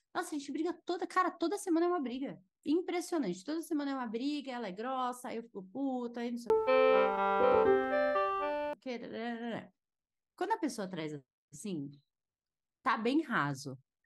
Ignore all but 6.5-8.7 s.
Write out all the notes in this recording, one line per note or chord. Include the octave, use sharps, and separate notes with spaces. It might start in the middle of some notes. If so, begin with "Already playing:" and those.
Already playing: A4
C4
G3
G3
C4 B4
A4
C4 G4
D5
G4
D4